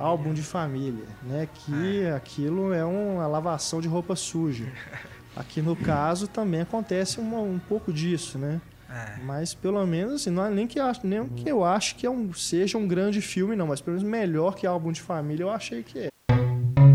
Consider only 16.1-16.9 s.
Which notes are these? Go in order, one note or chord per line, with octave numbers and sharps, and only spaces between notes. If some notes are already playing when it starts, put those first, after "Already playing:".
B2
C#3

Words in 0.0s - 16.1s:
Álbum de família, né? Que é. aquilo é uma lavação de roupa suja. Aqui no caso também acontece uma, um pouco disso, né? É. Mas pelo menos, assim, não é nem que, eu, nem uhum. que eu acho que é um, seja um grande filme, não, mas pelo menos melhor que álbum de família eu achei que é.